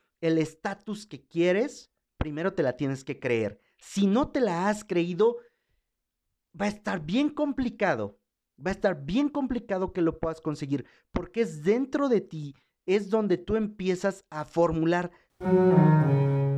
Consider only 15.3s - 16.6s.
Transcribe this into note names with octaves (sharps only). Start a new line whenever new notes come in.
F#3
D#3
C#3